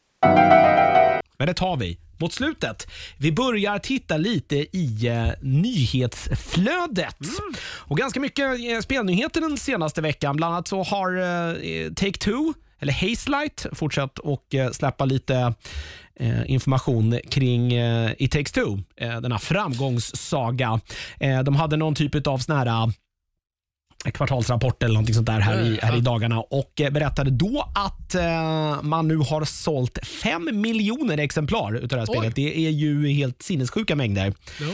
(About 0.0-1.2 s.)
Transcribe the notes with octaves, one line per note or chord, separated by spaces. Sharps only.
G1 F#2 D#3 E5 F#5
F5 G5
E5 F#5
D#5 F5
F5 G5
E5 F#5